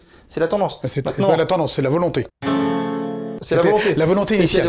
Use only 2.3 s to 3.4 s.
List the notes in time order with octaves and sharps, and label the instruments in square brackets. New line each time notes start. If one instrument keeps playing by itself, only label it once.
[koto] C#3 F3 A3